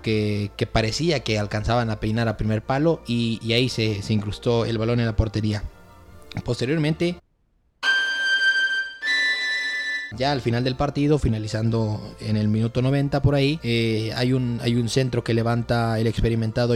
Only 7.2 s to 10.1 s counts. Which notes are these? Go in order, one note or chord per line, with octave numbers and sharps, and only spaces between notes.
G6
A6 B6